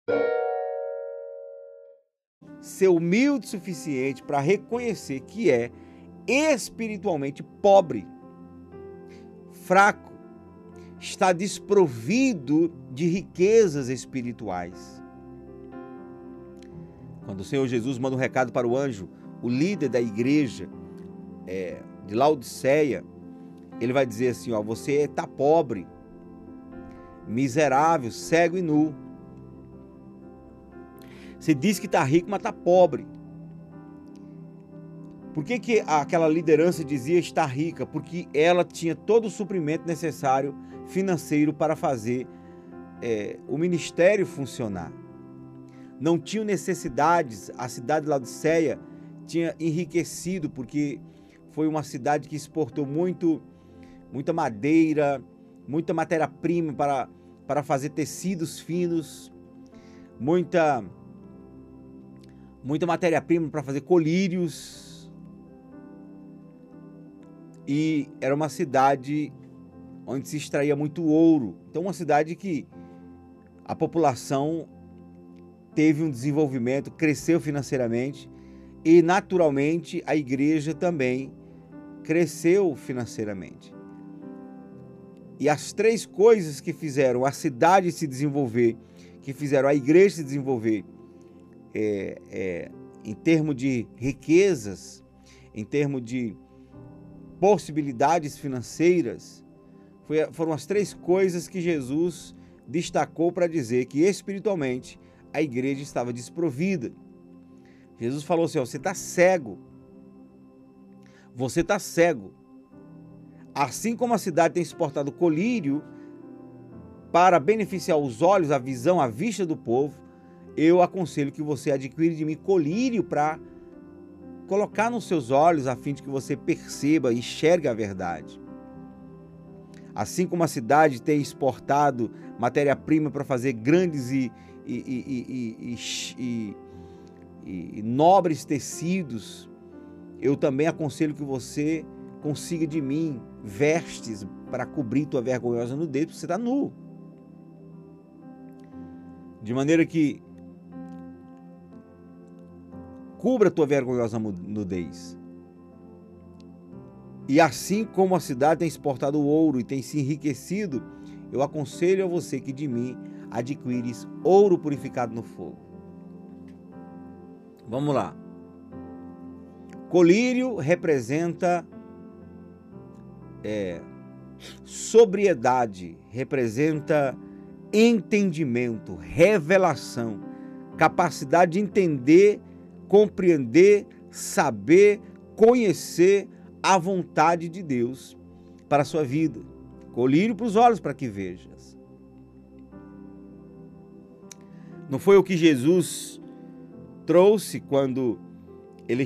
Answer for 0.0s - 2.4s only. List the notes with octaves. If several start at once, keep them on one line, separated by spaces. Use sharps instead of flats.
A#4 B4 C#5 D#5 F#5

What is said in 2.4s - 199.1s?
ser humilde o suficiente para reconhecer que é espiritualmente pobre, fraco, está desprovido de riquezas espirituais. Quando o Senhor Jesus manda um recado para o anjo, o líder da igreja é, de Laodiceia, ele vai dizer assim: ó, você está pobre, miserável, cego e nu. Você diz que está rico, mas está pobre. Por que, que aquela liderança dizia estar rica? Porque ela tinha todo o suprimento necessário financeiro para fazer é, o ministério funcionar. Não tinha necessidades, a cidade de Laodiceia tinha enriquecido, porque foi uma cidade que exportou muito muita madeira, muita matéria-prima para, para fazer tecidos finos, muita, muita matéria-prima para fazer colírios. E era uma cidade onde se extraía muito ouro. Então, uma cidade que a população teve um desenvolvimento, cresceu financeiramente e, naturalmente, a igreja também cresceu financeiramente. E as três coisas que fizeram a cidade se desenvolver, que fizeram a igreja se desenvolver é, é, em termos de riquezas, em termos de possibilidades financeiras, foi, foram as três coisas que Jesus destacou para dizer que espiritualmente a igreja estava desprovida. Jesus falou assim: ó, você está cego. Você está cego. Assim como a cidade tem exportado colírio para beneficiar os olhos, a visão, a vista do povo, eu aconselho que você adquira de mim colírio para colocar nos seus olhos a fim de que você perceba e enxergue a verdade. Assim como a cidade tem exportado matéria-prima para fazer grandes e, e, e, e, nobres tecidos, eu também aconselho que você consiga de mim vestes para cobrir tua vergonhosa nudez, porque você está nu. De maneira que cubra tua vergonhosa nudez. E assim como a cidade tem exportado ouro e tem se enriquecido, eu aconselho a você que de mim adquires ouro purificado no fogo. Vamos lá. Colírio representa é, sobriedade, representa entendimento, revelação, capacidade de entender, compreender, saber, conhecer a vontade de Deus para a sua vida. Colírio para os olhos para que vejas. Não foi o que Jesus trouxe quando ele